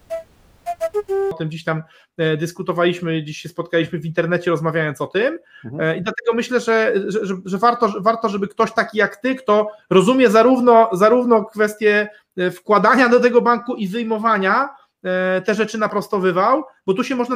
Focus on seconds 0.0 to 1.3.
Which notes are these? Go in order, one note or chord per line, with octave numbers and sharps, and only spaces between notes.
E5
F5
E5
G#4
G4